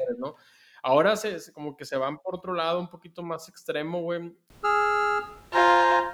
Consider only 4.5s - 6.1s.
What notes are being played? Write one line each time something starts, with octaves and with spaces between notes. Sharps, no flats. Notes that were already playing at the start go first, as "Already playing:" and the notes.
G#4 E6 F6
F4 C5 G#5 A#5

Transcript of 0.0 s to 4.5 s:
¿no? Ahora se, como que se van por otro lado un poquito más extremo, güey.